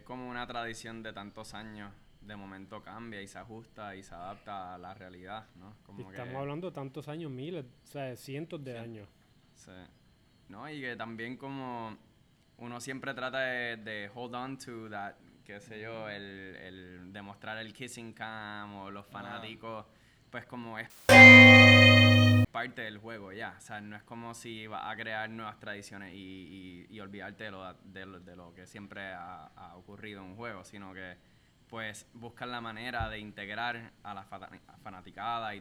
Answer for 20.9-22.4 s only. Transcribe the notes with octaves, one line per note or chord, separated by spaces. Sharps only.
G#2 B3 C5 C#5 D#5 G5 C7